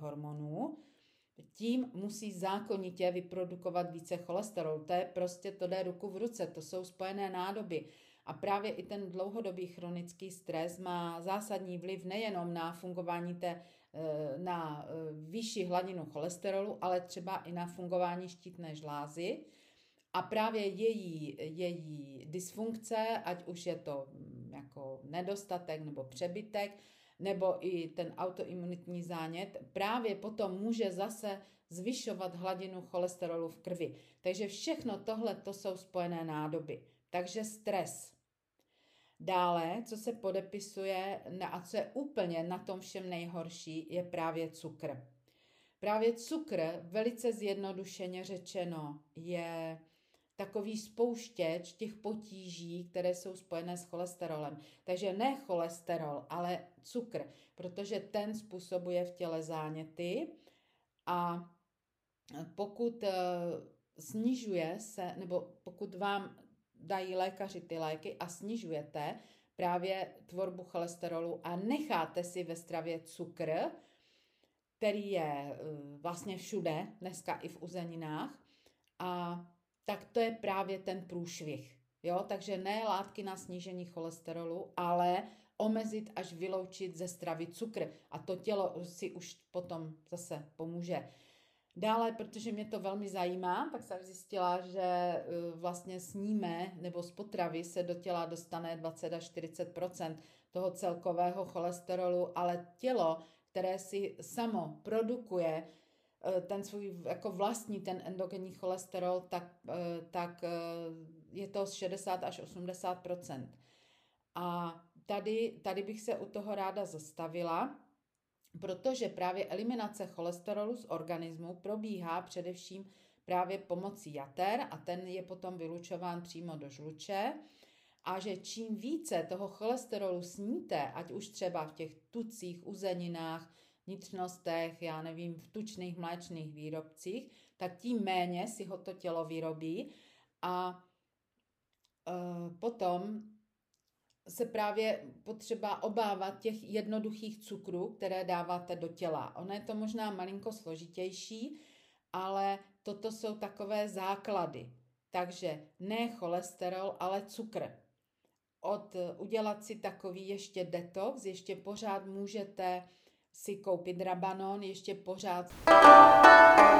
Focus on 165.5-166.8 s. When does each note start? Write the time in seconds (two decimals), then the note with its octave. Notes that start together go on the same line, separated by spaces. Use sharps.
165.67 G3 E4
165.82 C3 D4 G4
166.23 E4 F#4 A4
166.58 G#3 D4